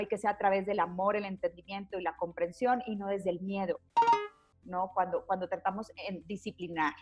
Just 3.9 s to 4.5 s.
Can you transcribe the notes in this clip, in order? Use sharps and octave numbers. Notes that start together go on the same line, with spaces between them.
A#5
A#4
A#5
G#4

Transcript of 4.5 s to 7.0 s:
¿No? Cuando, tratamos en disciplinar.